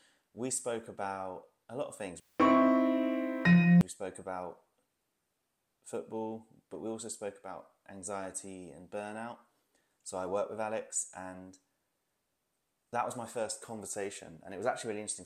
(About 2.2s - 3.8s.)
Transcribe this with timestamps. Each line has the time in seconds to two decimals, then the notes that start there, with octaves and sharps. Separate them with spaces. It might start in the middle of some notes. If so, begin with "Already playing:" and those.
2.40 C4 D#4 E4 C#6
3.45 F3 A#6 D#7